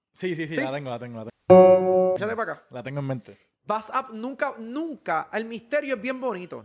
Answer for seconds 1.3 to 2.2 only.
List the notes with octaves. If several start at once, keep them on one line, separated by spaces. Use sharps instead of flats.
F#3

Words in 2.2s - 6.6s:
Échate para acá. La tengo en mente. Vas a... Nunca, nunca... El misterio es bien bonito.